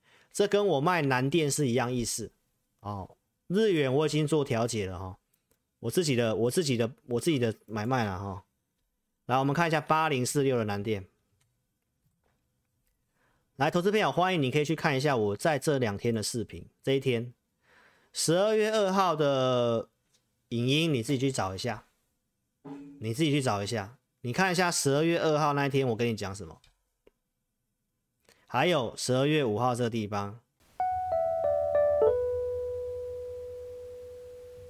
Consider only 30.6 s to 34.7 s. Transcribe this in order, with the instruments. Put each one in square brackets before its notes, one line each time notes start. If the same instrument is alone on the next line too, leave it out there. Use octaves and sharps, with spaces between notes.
[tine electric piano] F#5
E5
D5
D5
A4
B4